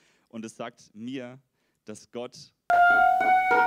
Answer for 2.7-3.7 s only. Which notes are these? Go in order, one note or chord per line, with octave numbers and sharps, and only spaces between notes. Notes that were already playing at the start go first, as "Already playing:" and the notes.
Already playing: F5
F#5
F#5
A#4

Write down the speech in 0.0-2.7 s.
Und es sagt mir, dass Gott,